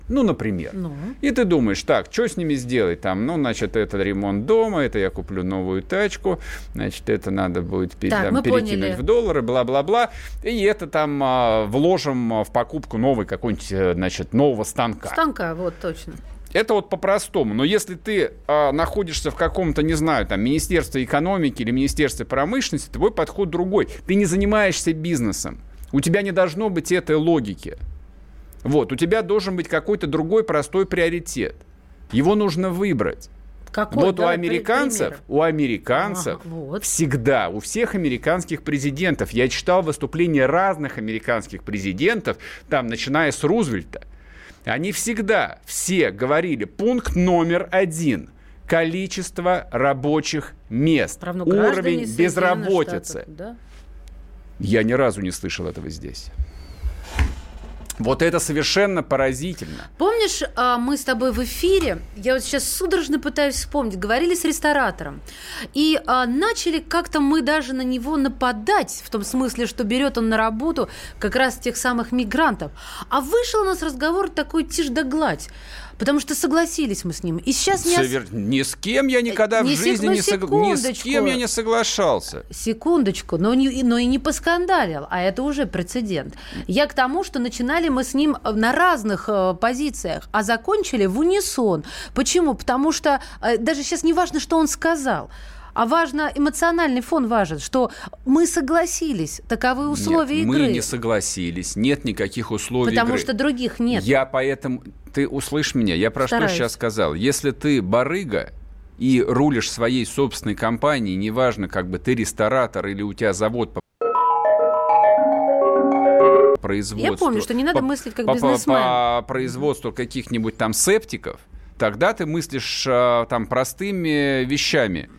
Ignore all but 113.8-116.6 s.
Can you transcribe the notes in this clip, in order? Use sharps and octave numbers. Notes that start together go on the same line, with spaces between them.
A#4
B5
G#5
D#5
A#4
B5
G#5
D#5
C#4
G5
C#5
G4
C#4
G5
C#5
G4
G#4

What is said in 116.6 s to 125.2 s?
производству... Я помню, что не надо по, мыслить как по, бизнесмен. По, по производству каких-нибудь там септиков, тогда ты мыслишь а, там простыми вещами.